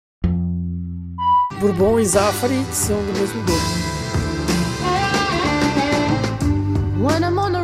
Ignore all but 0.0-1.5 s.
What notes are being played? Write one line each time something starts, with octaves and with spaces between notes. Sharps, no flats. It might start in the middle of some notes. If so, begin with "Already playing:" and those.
F2
B5